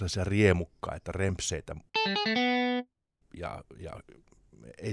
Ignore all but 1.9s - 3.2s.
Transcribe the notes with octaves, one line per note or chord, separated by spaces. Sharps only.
A4
G3
G#4
A3
B3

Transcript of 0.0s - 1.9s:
sellaisia riemukkaita, rempseitä